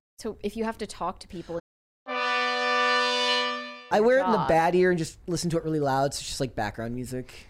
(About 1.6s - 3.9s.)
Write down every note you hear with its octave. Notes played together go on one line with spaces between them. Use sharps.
B3 D5